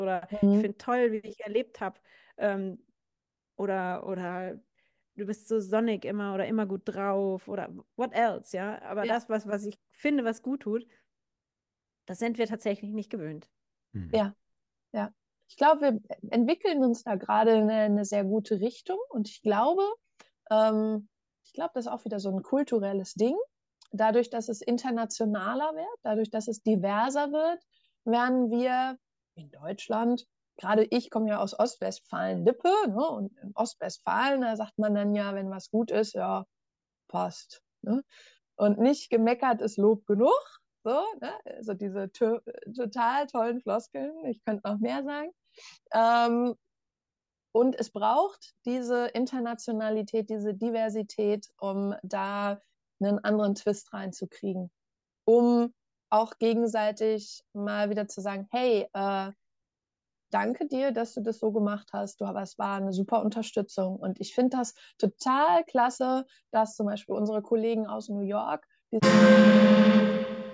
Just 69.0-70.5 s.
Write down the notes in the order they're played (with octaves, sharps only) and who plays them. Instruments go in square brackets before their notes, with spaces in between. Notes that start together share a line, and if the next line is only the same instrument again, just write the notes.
[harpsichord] F3 C4 C5 [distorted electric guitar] G#3 A3